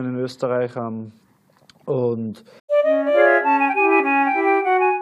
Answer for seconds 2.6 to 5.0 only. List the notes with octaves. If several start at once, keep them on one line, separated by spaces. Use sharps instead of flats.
D5
C#4 D#5
D5
F4 G#4 C#5 F5
E5
C#4 A5
G#5
G5
E4 G4 G#5
G#5
C#4 G#5
G5
E4 G4
G5
F#4 F#5
G#5